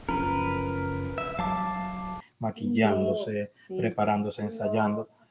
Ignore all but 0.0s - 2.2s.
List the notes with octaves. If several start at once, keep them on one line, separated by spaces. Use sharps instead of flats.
F#1 F3 C#4 A#4 B4
E5
F#3 F5 A5 D6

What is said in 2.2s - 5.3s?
maquillándose, preparándose, ensayando.